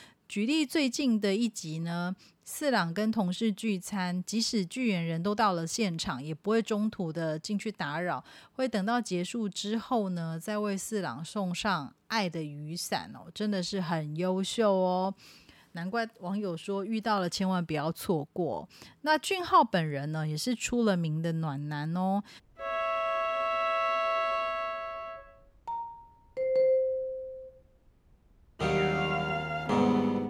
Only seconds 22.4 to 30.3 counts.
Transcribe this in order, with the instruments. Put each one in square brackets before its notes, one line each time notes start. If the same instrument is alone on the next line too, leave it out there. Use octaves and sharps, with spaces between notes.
[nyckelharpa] C#5 E5
[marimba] A#5
C5
C5
[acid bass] D#2 [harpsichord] D3 F#3 G3 [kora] D#3 [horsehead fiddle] F5
[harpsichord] C2 B2 D3 [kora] G#2 [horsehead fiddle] B3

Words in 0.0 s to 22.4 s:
举例最近的一集呢，四郎跟同事聚餐，即使剧演人都到了现场，也不会中途的进去打扰，会等到结束之后呢，再为四郎送上爱的雨伞哦，真的是很优秀哦。难怪网友说遇到了千万不要错过。那俊浩本人呢，也是出了名的暖男哦。